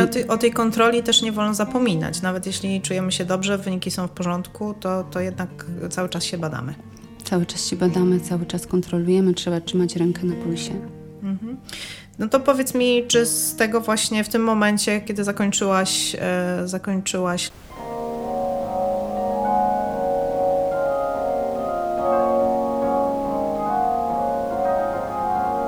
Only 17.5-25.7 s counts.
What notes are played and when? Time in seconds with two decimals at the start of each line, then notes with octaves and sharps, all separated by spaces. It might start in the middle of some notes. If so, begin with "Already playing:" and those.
17.70 C6
17.76 C3 D#3 A#3 A#5
18.18 G#2 F#3 C4
18.60 G#2 F#3 C4
19.02 G#2 F#3 A#3
19.16 A#5
19.30 G#5
19.44 F#2 D#3 G#3 F#5
19.87 D#3 F#3 C4
20.29 G#2 F#3 C4
20.71 C#3 G#3 C4 F5
20.85 D#5
20.99 F5
21.13 C3 F#3 A#3
21.55 A#2 F3 C4 D#5
21.68 F5
21.81 D#5
21.97 A#2 F#3 C#4 D#5
22.05 C#5
22.12 C5
22.19 C#5
22.39 A#2 F#3 C#4
22.82 G#2 F#3 C#4 C#5
23.24 D#3 G#3 C4
23.55 G#4
23.66 A#2 F3 A#3 F#4
24.08 G#2 F3 A#3 C#4
24.50 G#2 F#3 C4 F4
24.64 D#4
24.78 D#4
24.93 G#2 F3 C4 F4
25.07 G#4
25.21 F#4
25.34 F#2 F3 A#3 C#4 F5